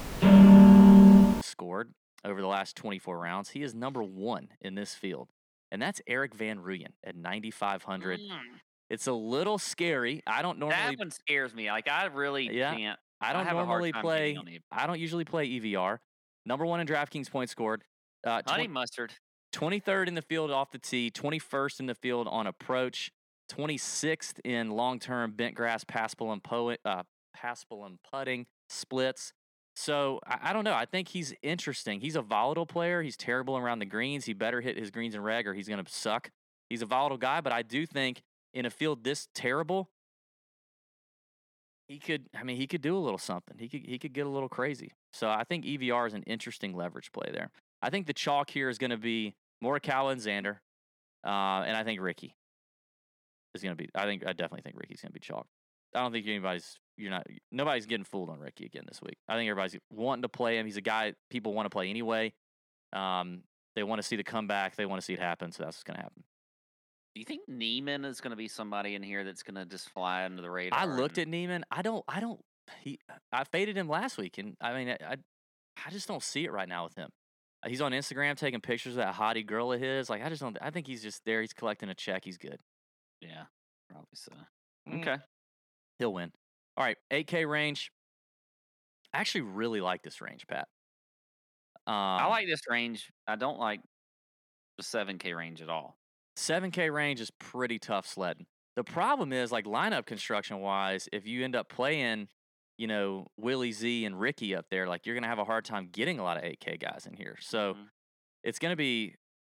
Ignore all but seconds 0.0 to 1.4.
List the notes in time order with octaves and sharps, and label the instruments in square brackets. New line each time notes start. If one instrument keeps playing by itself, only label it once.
[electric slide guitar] F#3 G3 A#3 D4